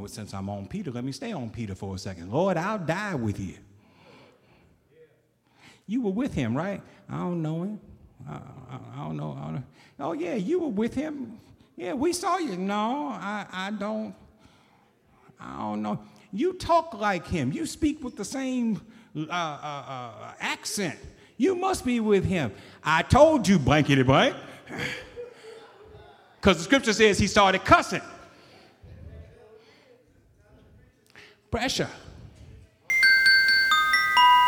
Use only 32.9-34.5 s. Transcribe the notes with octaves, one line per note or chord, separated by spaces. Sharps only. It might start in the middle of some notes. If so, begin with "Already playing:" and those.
Already playing: C7
G6
G6
G6
D#6
B6
B5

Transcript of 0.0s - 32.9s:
Well, since I'm on Peter, let me stay on Peter for a second. Lord, I'll die with you. You were with him, right? I don't know him. I, I, I, don't know, I don't know. Oh, yeah, you were with him yeah, we saw you. No, I, I don't. I don't know. You talk like him. You speak with the same uh, uh, uh, accent. You must be with him. I told you, blankety blank. Because the scripture says he started cussing. Pressure.